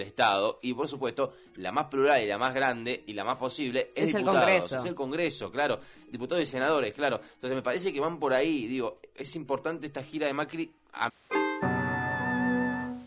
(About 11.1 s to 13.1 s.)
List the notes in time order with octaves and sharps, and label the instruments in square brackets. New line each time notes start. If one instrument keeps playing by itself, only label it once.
[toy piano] D#4 G4 A4 [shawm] C5
[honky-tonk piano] F#1 F#2 B2 [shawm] A5
[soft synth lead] B3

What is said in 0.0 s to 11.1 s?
Estado y por supuesto la más plural y la más grande y la más posible es, Es el Congreso. es el Congreso, claro, diputados y senadores, claro. Entonces me parece que van por ahí, digo, es importante esta gira de Macri, a